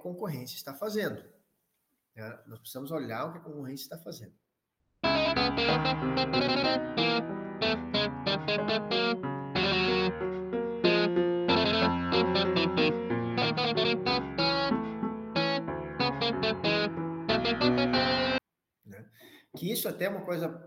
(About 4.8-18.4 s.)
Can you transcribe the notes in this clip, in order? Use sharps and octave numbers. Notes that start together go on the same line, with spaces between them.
C#2 E4
D#4
E4
C#2 B3
A#3
D#3 B3
C4
C3
C4
B2 C4
C#4
C4
C#4
C4 D#4
E3 A#3
G3
E2 A3
C#3 G#3
D#3 G3
G#3
G#3
A3
F#3 A#3
C#3
D#2 F#3
G3
F#3
A#3
F#3
A#3
F3 G#3
F3
F2 A#3
A3
G#3
A3
F2
F#3 A#3
G3
F#3
E3
D#3 A#3
A#2
B3
D#3 A#3
B3
A#3
F#3 A3
A#3
C#2 B3
E3 C#4
A3
A3
E3 C#4
D2
C#3 B3
A#3
F#2
A3
E3 G#3
E3
B1 A3
A#3
B2 D4
C#4
F#1 C4